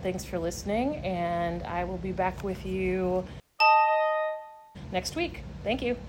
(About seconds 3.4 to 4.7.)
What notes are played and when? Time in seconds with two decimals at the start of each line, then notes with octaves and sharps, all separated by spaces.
3.60 D#5 A5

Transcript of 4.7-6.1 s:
next week. Thank you.